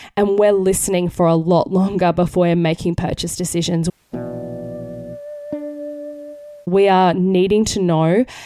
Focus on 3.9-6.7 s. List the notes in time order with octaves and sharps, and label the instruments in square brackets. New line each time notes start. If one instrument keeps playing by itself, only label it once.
[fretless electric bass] A#1 B2 E3 [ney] D5
[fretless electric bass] D4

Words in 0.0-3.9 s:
and we're listening for a lot longer before we're making purchase decisions.